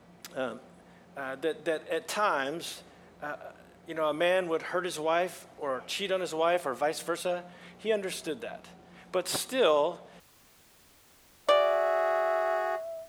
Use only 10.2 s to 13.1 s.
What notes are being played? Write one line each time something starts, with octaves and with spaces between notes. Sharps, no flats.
F#4 G#4 D5 E5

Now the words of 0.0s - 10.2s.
um, uh, that, that at times, uh, you know, a man would hurt his wife or cheat on his wife or vice versa. He understood that. But still,